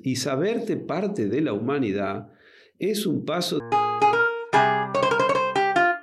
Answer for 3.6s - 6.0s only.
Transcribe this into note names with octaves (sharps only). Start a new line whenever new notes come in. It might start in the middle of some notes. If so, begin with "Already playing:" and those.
Already playing: A#2
G#4
G#4
A#4
C3 G3 G#4
C#5
C5
A#4
C5
C#5
C5
G4
F4